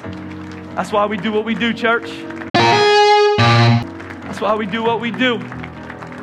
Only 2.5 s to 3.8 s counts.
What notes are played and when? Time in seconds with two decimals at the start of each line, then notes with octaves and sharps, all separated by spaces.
2.56 F4 A#4
2.73 G#4
3.39 A#2